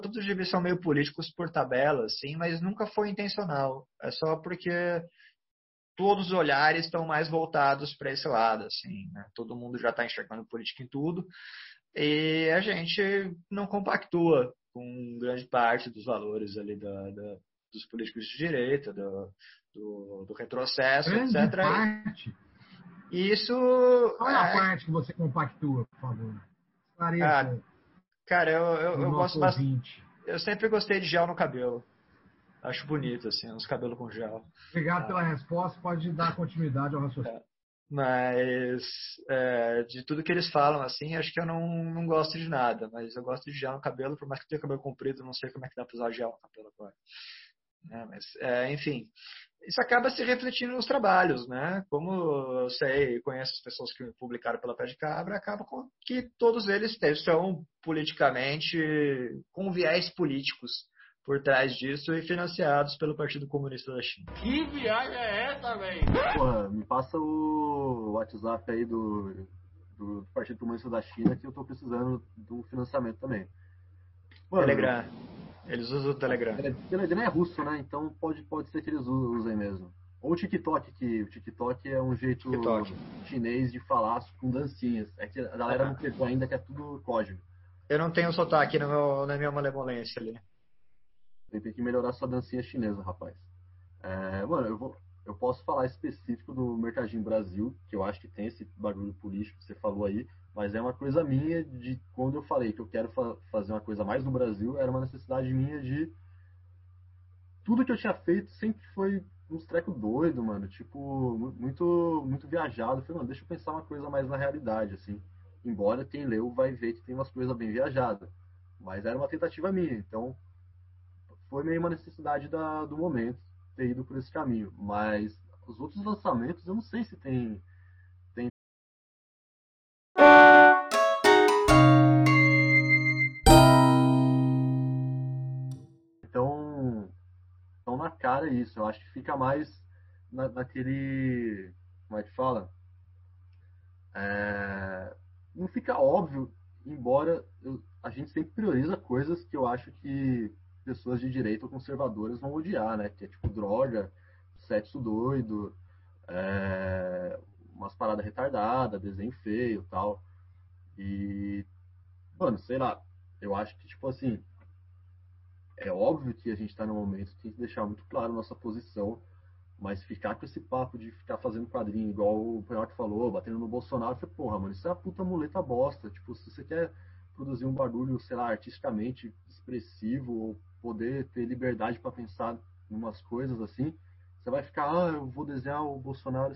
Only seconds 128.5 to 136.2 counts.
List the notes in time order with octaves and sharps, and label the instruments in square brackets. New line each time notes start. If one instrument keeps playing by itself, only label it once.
[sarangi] D4 [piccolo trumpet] F#4
[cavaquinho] C#5 E5
[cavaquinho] D#4 F#4 A#5 [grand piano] G#4
[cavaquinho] B5
[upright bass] C3 [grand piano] D#4 D#5 [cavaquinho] C#5 F5 G5
[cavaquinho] C#5 [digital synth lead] C7
[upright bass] C3 [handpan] E4 A#4 [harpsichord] D#5 G5